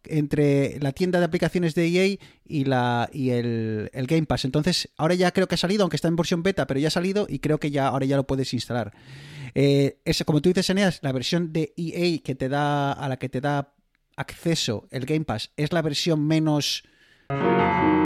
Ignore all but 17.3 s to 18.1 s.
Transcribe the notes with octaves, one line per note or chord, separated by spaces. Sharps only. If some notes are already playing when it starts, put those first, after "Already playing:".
Already playing: C#3
F#3 A#3 C#4 F4
F2
D#3 F#3